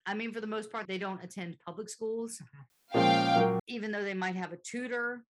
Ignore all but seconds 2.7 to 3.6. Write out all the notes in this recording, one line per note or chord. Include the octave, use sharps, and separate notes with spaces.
A#2 F3 G#3 C#4 F5 G5
A#2 F#3 A#3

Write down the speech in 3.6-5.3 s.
even though they might have a tutor.